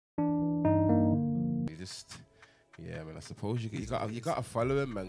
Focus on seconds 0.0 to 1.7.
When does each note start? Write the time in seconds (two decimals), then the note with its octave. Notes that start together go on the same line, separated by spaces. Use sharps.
0.18 E3 D4
0.42 E3
0.65 G2 D#4
0.88 G2 A#3
1.12 D3
1.35 F3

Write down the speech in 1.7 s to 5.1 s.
You just yeah, man. I suppose you you got to you got to follow him, man.